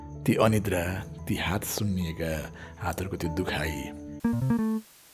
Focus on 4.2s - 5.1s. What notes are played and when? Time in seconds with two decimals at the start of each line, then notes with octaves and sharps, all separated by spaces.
4.24 A#3
4.33 A#2
4.41 C3
4.50 A#3
4.59 A3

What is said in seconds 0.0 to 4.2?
ती अनिद्रा ती हात सुन्निएका हातहरूको त्यो दुखाइ